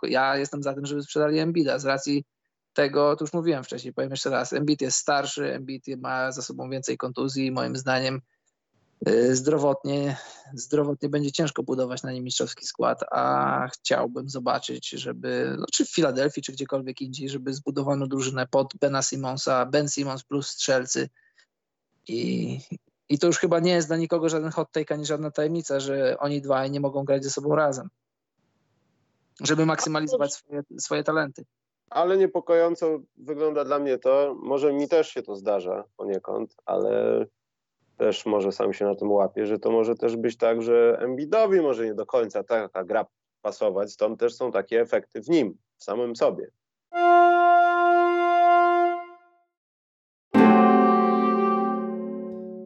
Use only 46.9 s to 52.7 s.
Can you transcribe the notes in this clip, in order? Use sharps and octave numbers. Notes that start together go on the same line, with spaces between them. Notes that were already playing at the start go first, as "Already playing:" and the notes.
F4 F5
F#3 A3 C4 G4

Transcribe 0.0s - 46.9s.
Ja jestem za tym, żeby sprzedali Embida z racji tego, to już mówiłem wcześniej, powiem jeszcze raz, Embiid jest starszy, Embiid ma za sobą więcej kontuzji moim zdaniem zdrowotnie, zdrowotnie będzie ciężko budować na nim mistrzowski skład, a chciałbym zobaczyć, żeby, no, czy w Filadelfii, czy gdziekolwiek indziej, żeby zbudowano drużynę pod Bena Simonsa, Ben Simons plus strzelcy. I, i to już chyba nie jest dla nikogo żaden hot take ani żadna tajemnica, że oni dwaj nie mogą grać ze sobą razem, żeby maksymalizować swoje, swoje talenty. Ale niepokojąco wygląda dla mnie to, może mi też się to zdarza poniekąd, ale też może sam się na tym łapię, że to może też być tak, że Embiidowi może nie do końca taka gra pasować, stąd też są takie efekty w nim, w samym sobie.